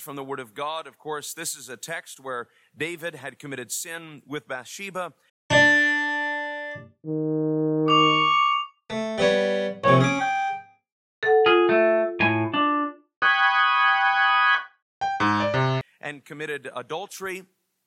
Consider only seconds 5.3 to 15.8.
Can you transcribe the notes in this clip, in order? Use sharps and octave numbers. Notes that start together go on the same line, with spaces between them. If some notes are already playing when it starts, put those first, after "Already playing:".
D4
D#3
C#6 D6 F7
A3
G3 B3 C#5
A#1 C3 C#5
C#4 G#4 D6
G5
A4 F#5
F4 G#4
A3
A2 G#5
D4
G5 B5 C#6 D#6 F#6 G#6
G5
G#2
D5
C3